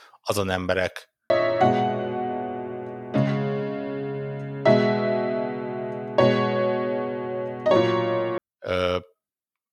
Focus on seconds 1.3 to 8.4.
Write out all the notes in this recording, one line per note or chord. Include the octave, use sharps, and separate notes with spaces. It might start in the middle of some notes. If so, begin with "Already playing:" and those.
Already playing: A#2 C#5 D#5 E5
B2 G#3 F#5
C#3 G#3
B2 G#3 E5
B2 G#3 C#5
D#5
A#2 F#3 C#5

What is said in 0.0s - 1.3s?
azon emberek